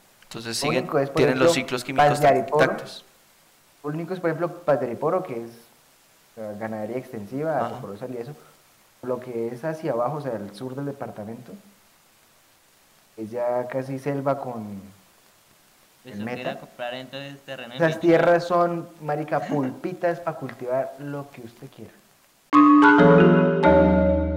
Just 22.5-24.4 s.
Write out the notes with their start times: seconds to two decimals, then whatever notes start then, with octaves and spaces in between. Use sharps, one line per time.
22.53 D4 C6 C#6 D#6
22.82 G#4 A5 B5 F6 F#6
22.98 E3 F#3 B3 G#4 A4 C#5
23.18 F4 G4
23.63 D#2 F#3 D#4 C#5 A5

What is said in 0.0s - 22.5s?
entonces Lo siguen, único es, por tienen los ejemplo, ciclos químicos intactos. Lo único es, por ejemplo, Padreporo, que es ganadería extensiva, y eso. Lo que es hacia abajo, o sea, el sur del departamento, es ya casi selva con. ¿El yo meta? quería comprar entonces terreno en Esas Michoacán. tierras son, marica, pulpitas para cultivar lo que usted quiera.